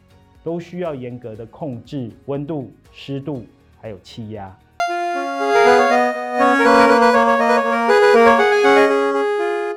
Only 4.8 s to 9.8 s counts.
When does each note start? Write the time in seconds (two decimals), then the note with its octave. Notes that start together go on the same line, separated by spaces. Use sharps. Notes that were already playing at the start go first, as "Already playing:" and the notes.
Already playing: F5
4.89 F4
5.15 C#4
5.40 G#4
5.55 A#4
5.65 B3 B4
5.78 C#5
5.89 B3 D#5
6.14 B3
6.39 C#4 C#5
6.59 A#4
6.65 A#3 B4
6.79 A#4
6.89 A#3 B4
7.01 B4
7.13 A#3 C#5
7.27 C#5
7.39 A#3 D#5
7.48 B4
7.56 C#5
7.63 A#3
7.72 A#4
7.88 G#4 B4
8.02 B4
8.14 A#3 A#4
8.26 C#5
8.38 G#4 F#5
8.51 G#5
8.64 C#4 F#5
8.76 D#5
8.89 G#4
9.14 G#4
9.39 F4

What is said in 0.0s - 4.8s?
都需要严格的控制温度、湿度还有气压。